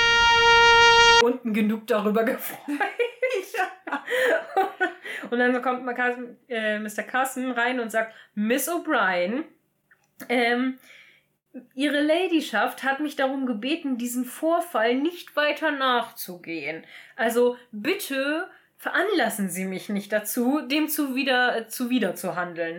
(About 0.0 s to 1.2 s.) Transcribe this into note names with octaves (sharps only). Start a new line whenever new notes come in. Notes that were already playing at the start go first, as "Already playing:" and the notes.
Already playing: A#4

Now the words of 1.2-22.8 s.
unten genug darüber gefreut. und dann kommt Carson, äh, Mr. Carson rein und sagt, Miss O'Brien, ähm, Ihre Ladyschaft hat mich darum gebeten, diesen Vorfall nicht weiter nachzugehen. Also bitte veranlassen Sie mich nicht dazu, dem zuwider, äh, zuwider zu handeln.